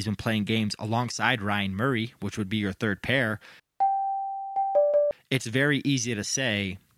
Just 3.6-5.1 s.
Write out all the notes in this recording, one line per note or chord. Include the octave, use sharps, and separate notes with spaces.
G5
G5
D5
D5